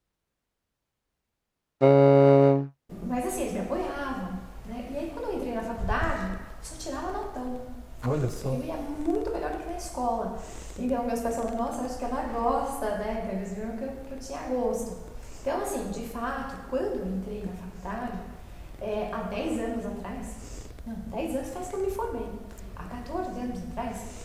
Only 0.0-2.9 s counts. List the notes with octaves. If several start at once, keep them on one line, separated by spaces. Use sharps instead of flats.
C#3